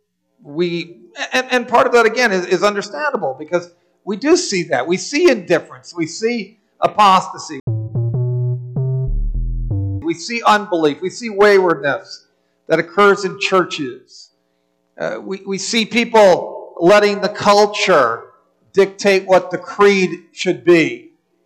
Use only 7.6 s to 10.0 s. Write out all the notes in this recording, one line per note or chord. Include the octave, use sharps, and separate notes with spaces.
A2
A#2
B2
C3
D1
E1
G2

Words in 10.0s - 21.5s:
We see unbelief. We see waywardness that occurs in churches. Uh, we, we see people letting the culture dictate what the creed should be,